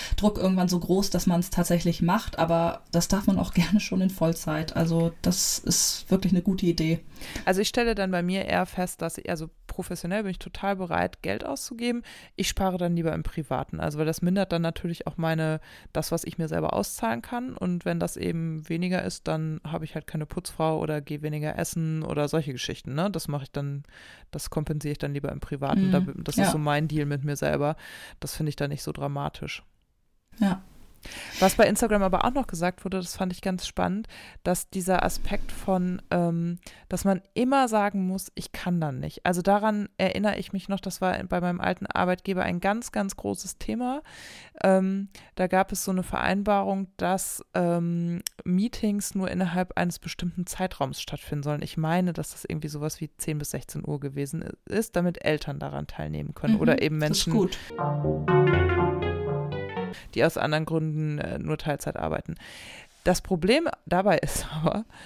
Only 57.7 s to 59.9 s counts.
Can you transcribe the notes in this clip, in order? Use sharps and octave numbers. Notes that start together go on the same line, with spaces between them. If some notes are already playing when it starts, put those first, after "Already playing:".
Already playing: D#2 A#4
D3 F3
D#2
D3 F3 F#4
F4
F2 F#4
F4
D3 F3
F2 G#4
D3 F3
G2 B4
A4
F#3 A#4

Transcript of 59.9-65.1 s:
die aus anderen Gründen äh, nur Teilzeit arbeiten. Das Problem dabei ist aber,